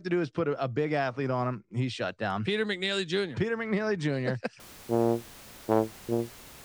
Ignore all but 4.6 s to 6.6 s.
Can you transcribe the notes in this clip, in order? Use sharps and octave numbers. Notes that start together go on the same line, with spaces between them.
A#2
A2
A#2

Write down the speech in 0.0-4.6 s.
to do is put a, a big athlete on him. He's shut down. Peter McNeely Jr. Peter McNeely Jr.